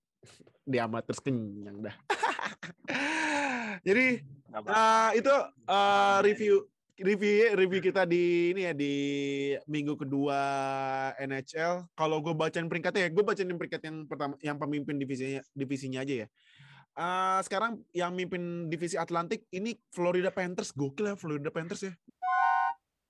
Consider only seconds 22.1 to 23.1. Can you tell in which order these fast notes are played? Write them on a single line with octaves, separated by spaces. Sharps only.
F#5 C6 F#6 G5 A#5